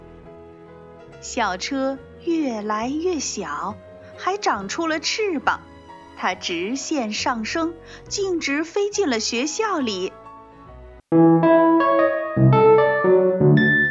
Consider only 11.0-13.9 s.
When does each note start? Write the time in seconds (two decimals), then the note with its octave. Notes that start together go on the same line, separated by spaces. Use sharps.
11.12 E3
11.43 E4
11.80 C#5
11.99 D#5
12.37 C2
12.53 A4
12.78 D5
13.04 F#3
13.40 D2
13.57 A6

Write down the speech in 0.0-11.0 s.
校车越来越小，还长出了翅膀，它直线上升，径直飞进了学校里。